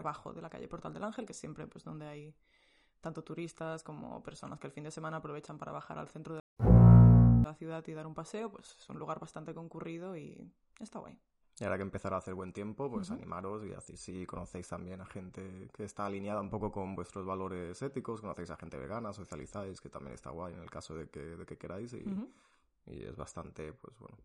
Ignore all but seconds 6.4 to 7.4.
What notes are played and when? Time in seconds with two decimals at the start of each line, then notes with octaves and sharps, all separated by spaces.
6.62 A#1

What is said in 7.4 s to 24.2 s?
la ciudad y dar un paseo, pues es un lugar bastante concurrido y está guay. Y ahora que empezará a hacer buen tiempo, pues animaros y así si conocéis también a gente que está alineada un poco con vuestros valores éticos, conocéis a gente vegana, socializáis, que también está guay en el caso de que, de que queráis y, y es bastante, pues bueno.